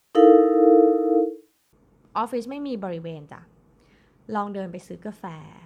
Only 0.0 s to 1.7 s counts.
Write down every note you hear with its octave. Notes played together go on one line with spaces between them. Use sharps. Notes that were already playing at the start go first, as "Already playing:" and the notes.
D#4 E4 A4 A#4 F5